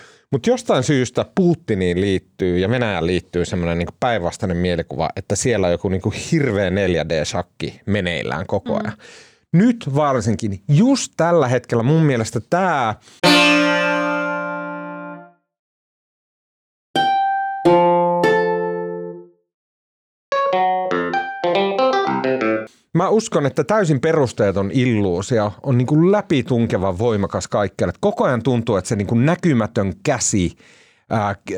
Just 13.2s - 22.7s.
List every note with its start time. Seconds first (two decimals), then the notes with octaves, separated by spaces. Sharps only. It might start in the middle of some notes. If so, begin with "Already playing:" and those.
13.24 F3 D4
16.96 G5
17.65 F3
18.24 A4
20.32 C#5
20.53 F#3
20.91 F2
21.13 G5
21.44 F3
21.55 G3
21.79 C4
21.93 G4
22.07 C2
22.24 C3
22.41 A2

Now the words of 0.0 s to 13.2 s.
Mutta jostain syystä Putiniin liittyy ja Venäjään liittyy semmoinen niin päinvastainen mielikuva, että siellä on joku niin kuin hirveä 4D-shakki meneillään koko ajan. Mm. Nyt varsinkin, just tällä hetkellä mun mielestä tämä,